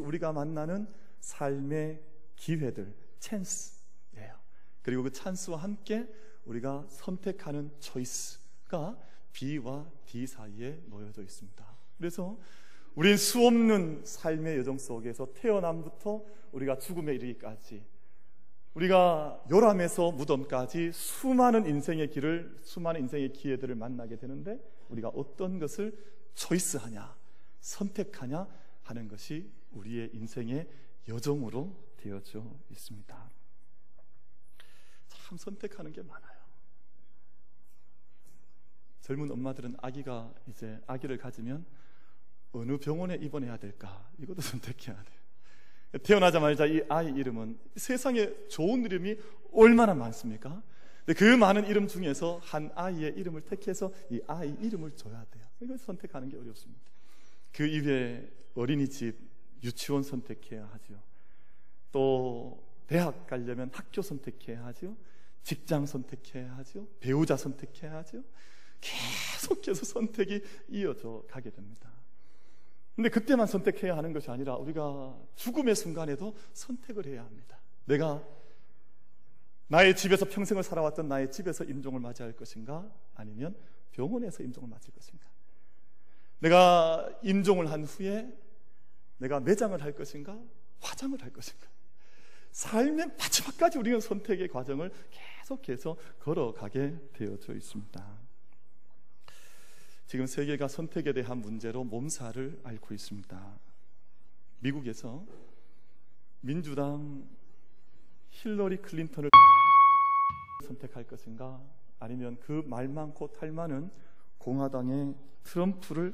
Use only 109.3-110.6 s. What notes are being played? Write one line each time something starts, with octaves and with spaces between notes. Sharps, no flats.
C#6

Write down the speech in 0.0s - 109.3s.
우리가 만나는 삶의 기회들, 찬스예요. 그리고 그 찬스와 함께 우리가 선택하는 초이스가 B와 D 사이에 놓여져 있습니다. 그래서 우린 수없는 삶의 여정 속에서 태어남부터 우리가 죽음에 이르기까지 우리가 요람에서 무덤까지 수많은 인생의 길을 수많은 인생의 기회들을 만나게 되는데 우리가 어떤 것을 초이스하냐 선택하냐 하는 것이 우리의 인생의 여정으로 되어져 있습니다. 참 선택하는 게 많아요. 젊은 엄마들은 아기가 이제 아기를 가지면 어느 병원에 입원해야 될까 이것도 선택해야 돼요. 태어나자마자 이 아이 이름은 세상에 좋은 이름이 얼마나 많습니까? 그 많은 이름 중에서 한 아이의 이름을 택해서 이 아이 이름을 줘야 돼요. 이걸 선택하는 게 어렵습니다. 그 이외에 어린이집, 유치원 선택해야 하죠. 또 대학 가려면 학교 선택해야 하죠. 직장 선택해야 하죠. 배우자 선택해야 하죠. 계속해서 선택이 이어져 가게 됩니다. 근데 그때만 선택해야 하는 것이 아니라 우리가 죽음의 순간에도 선택을 해야 합니다. 내가 나의 집에서 평생을 살아왔던 나의 집에서 임종을 맞이할 것인가? 아니면 병원에서 임종을 맞을 것인가? 내가 임종을 한 후에 내가 매장을 할 것인가? 화장을 할 것인가? 삶의 마지막까지 우리는 선택의 과정을 계속해서 걸어가게 되어져 있습니다. 지금 세계가 선택에 대한 문제로 몸살을 앓고 있습니다. 미국에서 민주당 힐러리 클린턴을